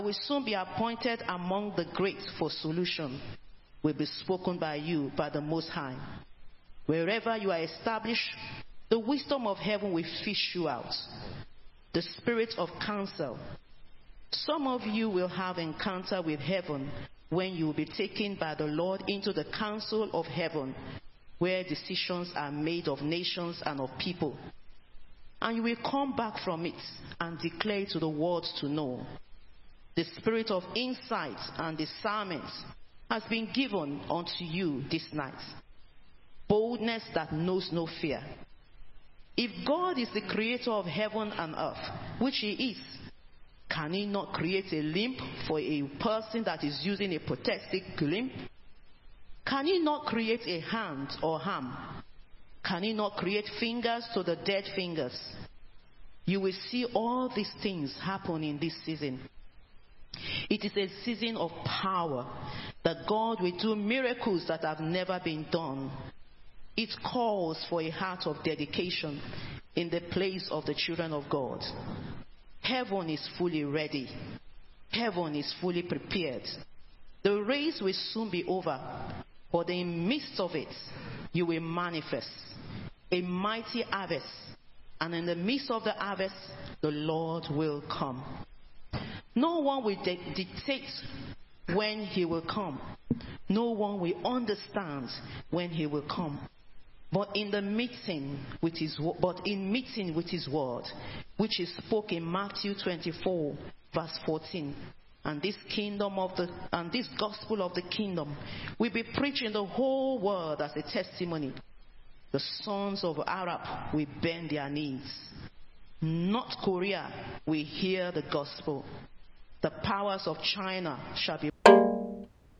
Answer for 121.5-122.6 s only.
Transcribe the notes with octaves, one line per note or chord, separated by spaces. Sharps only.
G3 G#3 A#3